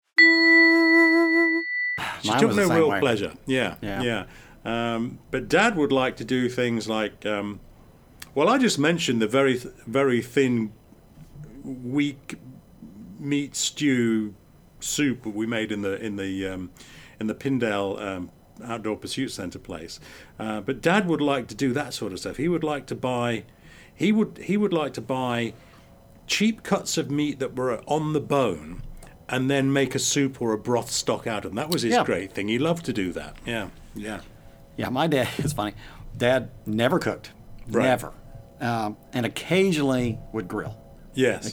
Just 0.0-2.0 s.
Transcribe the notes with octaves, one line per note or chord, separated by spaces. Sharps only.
E4 B6